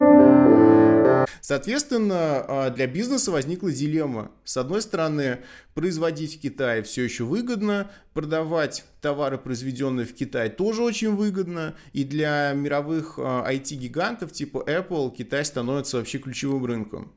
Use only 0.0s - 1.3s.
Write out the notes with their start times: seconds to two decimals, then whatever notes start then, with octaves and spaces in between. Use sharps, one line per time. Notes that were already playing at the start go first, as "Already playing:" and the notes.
Already playing: C4 D4
0.19 C3
0.47 A2
1.05 C3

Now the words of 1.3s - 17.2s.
Соответственно, а, для бизнеса возникла дилемма. С одной стороны, производить в Китае все еще выгодно, продавать товары, произведенные в Китае, тоже очень выгодно, и для мировых IT-гигантов типа Apple Китай становится вообще ключевым рынком.